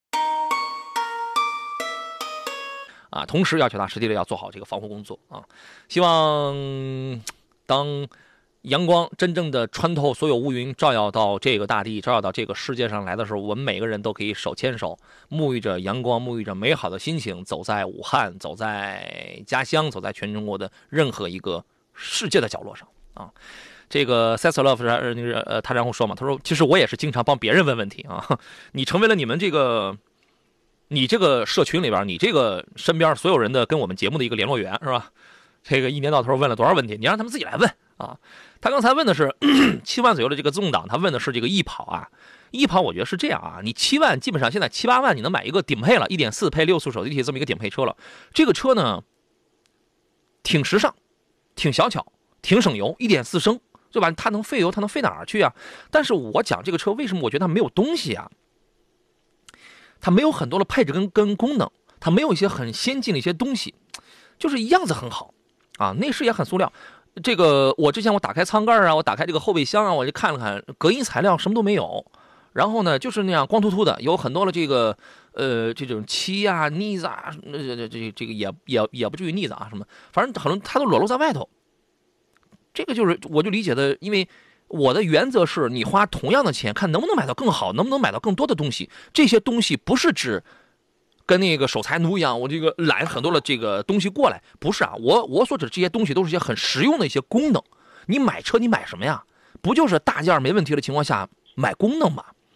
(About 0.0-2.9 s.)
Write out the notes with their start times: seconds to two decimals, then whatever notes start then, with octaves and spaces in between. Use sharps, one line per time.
0.13 D#4
0.51 C#6
0.96 A#4
1.36 D6
1.80 E5
2.21 D#5
2.47 C#5